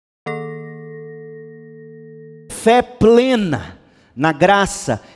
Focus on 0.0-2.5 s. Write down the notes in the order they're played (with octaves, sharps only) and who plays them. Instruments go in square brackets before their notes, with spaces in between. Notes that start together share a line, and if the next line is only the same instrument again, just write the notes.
[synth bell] D#3 A#3 A4 A#6